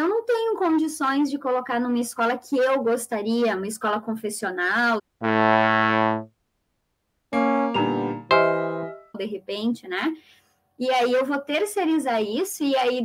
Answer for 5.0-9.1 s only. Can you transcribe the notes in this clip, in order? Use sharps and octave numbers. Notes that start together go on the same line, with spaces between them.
A2
A#3 C#4
A#2 D3 G3 B3 D#4 A#5 F7
E3 G4 C5 D#5 E5 G#5 F6